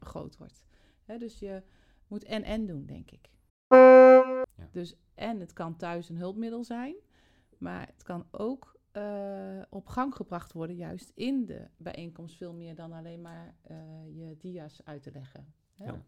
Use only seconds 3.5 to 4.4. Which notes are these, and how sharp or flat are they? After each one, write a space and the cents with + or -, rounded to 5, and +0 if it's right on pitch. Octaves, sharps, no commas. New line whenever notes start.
C4 -25